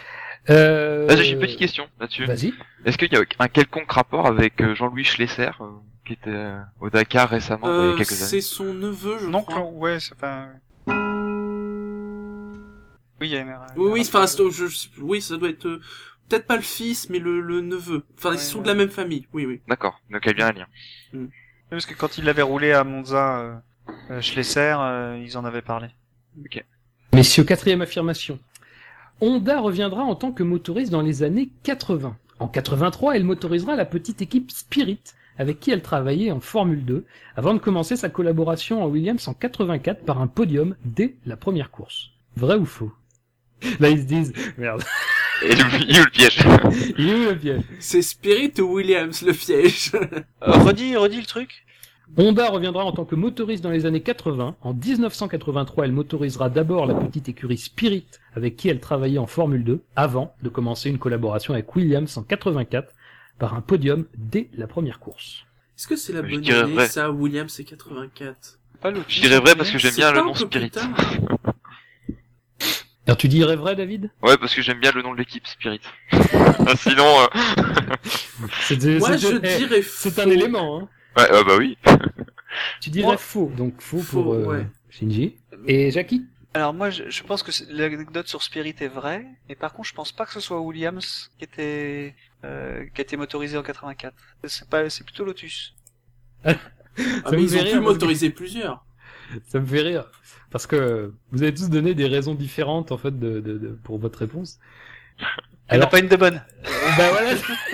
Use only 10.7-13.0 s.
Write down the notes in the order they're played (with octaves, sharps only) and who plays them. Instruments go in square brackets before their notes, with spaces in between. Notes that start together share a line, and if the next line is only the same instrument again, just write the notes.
[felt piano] G#3 B5 E6 F6 D#7